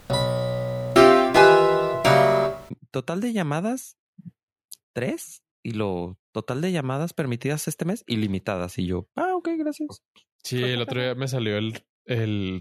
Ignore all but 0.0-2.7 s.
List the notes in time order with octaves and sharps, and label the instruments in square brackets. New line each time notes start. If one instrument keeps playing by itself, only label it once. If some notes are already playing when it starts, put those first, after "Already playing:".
[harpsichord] B1 B5
[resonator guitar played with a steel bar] C4 C#5 [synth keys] F4 G4 [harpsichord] E5 F5
[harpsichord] D#3 E3 G4 [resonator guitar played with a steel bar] F4 B4 G#5 [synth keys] E5
[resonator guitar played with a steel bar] C#3 F#3 A#3 [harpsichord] G3 D#4 E4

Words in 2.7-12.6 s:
total de llamadas tres y lo total de llamadas permitidas este mes ilimitadas. Y yo, ah, ok, gracias. Sí, el otro día me salió el, el